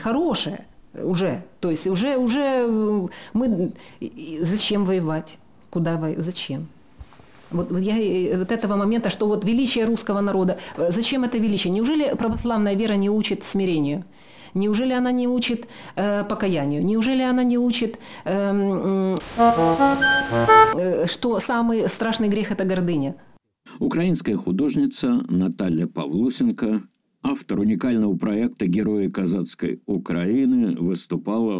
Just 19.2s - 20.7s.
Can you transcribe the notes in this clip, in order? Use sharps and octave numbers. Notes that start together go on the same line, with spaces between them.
A#3
E3
C#4
G6
A#2
A4